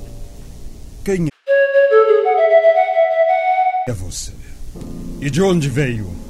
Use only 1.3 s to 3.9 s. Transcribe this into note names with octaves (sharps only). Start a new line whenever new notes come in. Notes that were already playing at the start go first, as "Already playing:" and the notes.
C#5
C#5
A4
G#4
F#5
E5
E5
E5
F#5
E5
E5
F#5